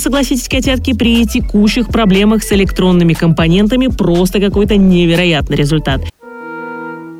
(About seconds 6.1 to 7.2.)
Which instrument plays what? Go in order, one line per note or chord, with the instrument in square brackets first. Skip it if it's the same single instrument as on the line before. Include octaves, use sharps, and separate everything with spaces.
[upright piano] B3 [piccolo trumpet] A#4
[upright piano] E3
B3
E3
E3